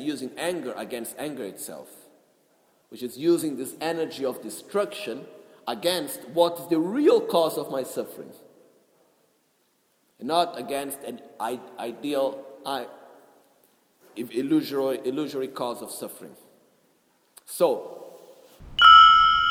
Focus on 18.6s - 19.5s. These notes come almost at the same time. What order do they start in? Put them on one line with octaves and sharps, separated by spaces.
F#7 F6 E6